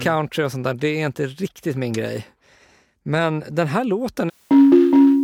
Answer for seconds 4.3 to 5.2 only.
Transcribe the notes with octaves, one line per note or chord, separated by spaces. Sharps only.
C#4
F4
C#4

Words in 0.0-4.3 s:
country och sånt där, det är inte riktigt min grej. Men den här låten